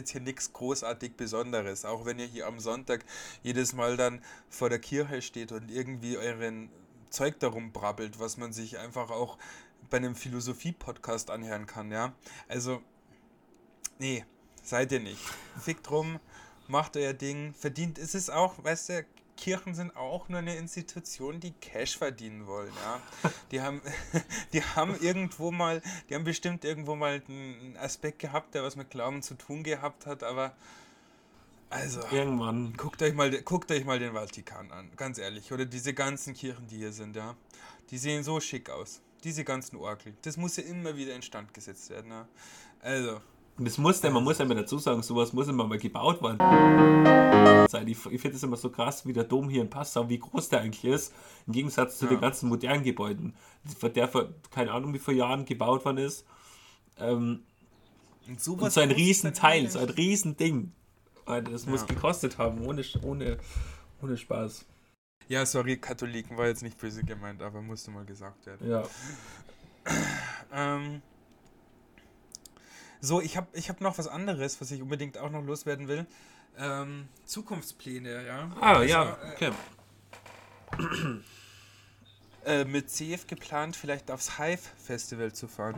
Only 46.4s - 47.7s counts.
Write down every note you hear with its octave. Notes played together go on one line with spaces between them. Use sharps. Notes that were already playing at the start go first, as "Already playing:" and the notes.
Already playing: D#2 F#3 C4 F5
D#3
D#3
C4 D#5
G#2
D#5